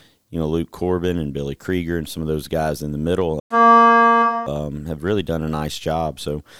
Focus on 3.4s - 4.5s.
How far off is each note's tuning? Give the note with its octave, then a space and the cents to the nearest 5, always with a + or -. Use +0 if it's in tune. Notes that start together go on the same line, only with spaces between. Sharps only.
A#3 -10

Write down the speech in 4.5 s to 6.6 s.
um, have really done a nice job so